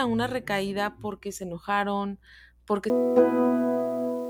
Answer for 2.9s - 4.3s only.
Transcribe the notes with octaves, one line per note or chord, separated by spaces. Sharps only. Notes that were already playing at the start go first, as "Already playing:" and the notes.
Already playing: B2 B3 E4 B4
B2 B3 E4 B4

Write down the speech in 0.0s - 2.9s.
a una recaída porque se enojaron, porque